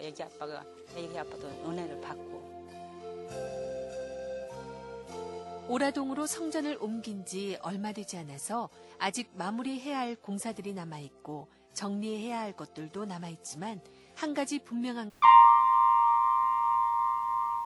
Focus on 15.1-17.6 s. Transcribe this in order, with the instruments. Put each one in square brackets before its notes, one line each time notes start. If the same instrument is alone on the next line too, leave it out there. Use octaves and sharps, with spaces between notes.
[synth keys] A#5 C6 D6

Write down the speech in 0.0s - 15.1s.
애기 아빠가 애기 아빠도 은혜를 받고 오라동으로 성전을 옮긴 지 얼마 되지 않아서 아직 마무리해야 할 공사들이 남아 있고 정리해야 할 것들도 남아 있지만 한 가지 분명한